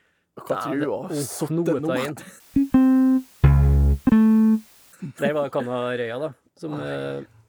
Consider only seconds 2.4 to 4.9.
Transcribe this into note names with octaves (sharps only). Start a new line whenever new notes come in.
C#4
C4
C#2 C#3
C4
A3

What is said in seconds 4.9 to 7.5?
Der var Kanarøya, da. Som, eh,